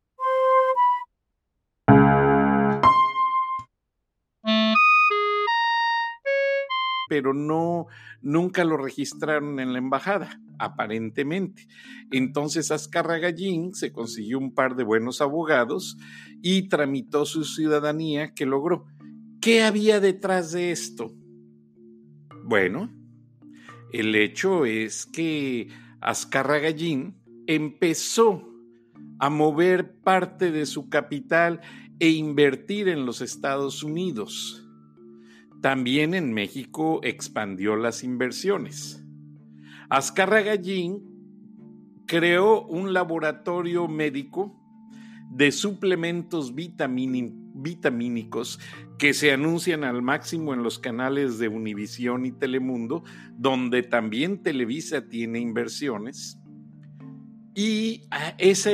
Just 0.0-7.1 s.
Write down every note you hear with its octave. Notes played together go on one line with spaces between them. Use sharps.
C5 C6
B5
C#2
C6
A3
D#6
G#4
A#5
C#5
C6